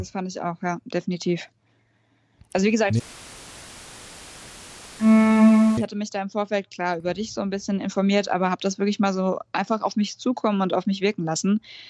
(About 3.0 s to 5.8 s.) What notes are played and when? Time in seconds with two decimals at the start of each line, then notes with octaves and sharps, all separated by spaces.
5.01 A3